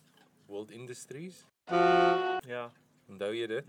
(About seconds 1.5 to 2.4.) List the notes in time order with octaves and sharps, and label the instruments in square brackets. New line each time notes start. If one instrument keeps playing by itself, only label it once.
[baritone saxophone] F3 [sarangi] F#4